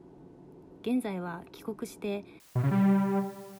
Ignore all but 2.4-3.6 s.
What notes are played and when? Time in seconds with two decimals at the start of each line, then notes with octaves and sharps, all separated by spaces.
2.55 B2
2.63 C#3
2.71 G3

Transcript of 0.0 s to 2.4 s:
現在は帰国して